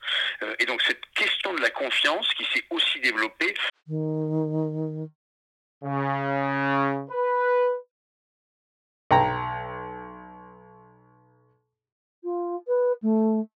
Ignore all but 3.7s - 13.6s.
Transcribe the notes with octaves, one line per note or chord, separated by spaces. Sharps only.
D#3
C#3
B4
B1 G5 A#5
F4
B4
A3